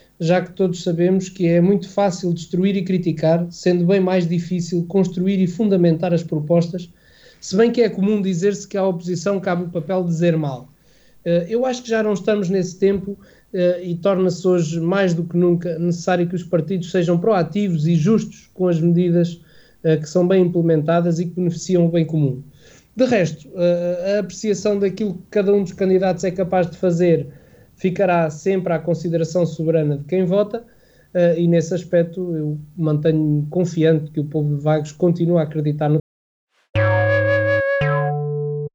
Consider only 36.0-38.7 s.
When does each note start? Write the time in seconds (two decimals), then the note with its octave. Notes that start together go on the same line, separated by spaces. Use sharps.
36.75 G#2 C#5
37.81 D3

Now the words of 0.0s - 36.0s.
já que todos sabemos que é muito fácil destruir e criticar, sendo bem mais difícil construir e fundamentar as propostas, se bem que é comum dizer-se que à oposição cabe o papel de dizer mal. Eh, eu acho que já não estamos nesse tempo eh, e torna-se hoje mais do que nunca necessário que os partidos sejam proativos e justos com as medidas eh, que são bem implementadas e que beneficiam o bem comum. De resto, a apreciação daquilo que cada um dos candidatos é capaz de fazer ficará sempre à consideração soberana de quem vota, e nesse aspecto eu mantenho confiante que o povo de Vagos continua a acreditar no